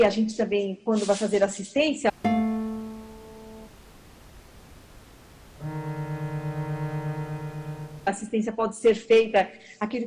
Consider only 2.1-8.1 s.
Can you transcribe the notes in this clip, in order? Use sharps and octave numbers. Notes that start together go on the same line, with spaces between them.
A3 F5
D3 D#3